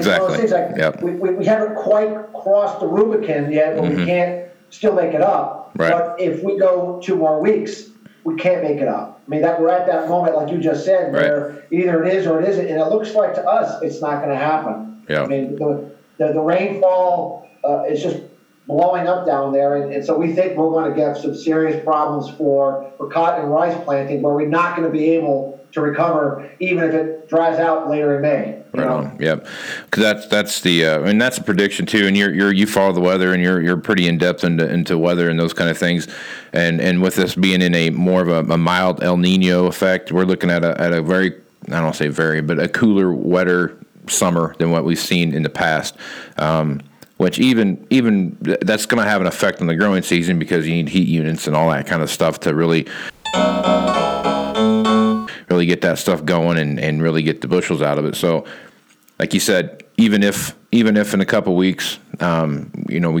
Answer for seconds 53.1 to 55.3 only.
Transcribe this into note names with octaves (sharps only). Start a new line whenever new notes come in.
A5
C#2 B2 F#3 F#5
C#2 B2 F#3
F#4
C#2 C#3 E3 A4
C#2 C#3 E3
A2 A3
A2 A3 F#4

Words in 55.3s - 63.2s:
really get that stuff going and, and really get the bushels out of it. So like you said, even if even if in a couple weeks, um, you know, we